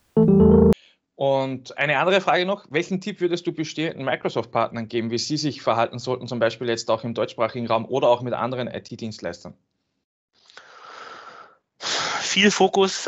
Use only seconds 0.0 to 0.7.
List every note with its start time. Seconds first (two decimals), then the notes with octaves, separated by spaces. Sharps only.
0.17 E3 A3 A4
0.28 G3 G4
0.40 E2 A3 A4
0.51 A#3 A#4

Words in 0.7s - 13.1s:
Und eine andere Frage noch, welchen Tipp würdest du bestehenden Microsoft-Partnern geben, wie sie sich verhalten sollten, zum Beispiel jetzt auch im deutschsprachigen Raum oder auch mit anderen IT-Dienstleistern? Viel Fokus